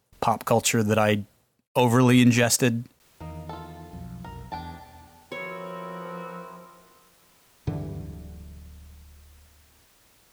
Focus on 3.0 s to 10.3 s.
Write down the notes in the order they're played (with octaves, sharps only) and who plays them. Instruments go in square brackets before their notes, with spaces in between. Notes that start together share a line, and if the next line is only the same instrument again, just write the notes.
[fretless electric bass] E2 D#3 [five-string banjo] A#3 D#4
[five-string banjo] F4 A4
[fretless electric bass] B1 F2
[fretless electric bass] F1 B1 [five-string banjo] A#4
[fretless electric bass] E2 [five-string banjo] D4 G5 A5
[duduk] F3 [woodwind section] B3 F#4 A#4 [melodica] C4 E4 [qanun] C#5
[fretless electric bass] D1 G2 D3 E3